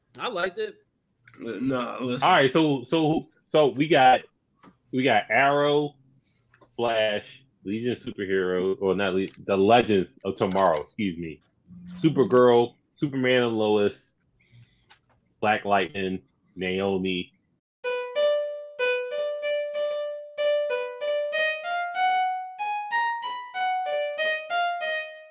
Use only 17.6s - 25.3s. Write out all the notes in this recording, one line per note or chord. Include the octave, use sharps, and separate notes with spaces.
B4
D5
B4
D5
D5
D5
D5
B4
D5
D#5
F5
F#5
G#5
A#5
B5
F#5
D5
D#5
F5
D#5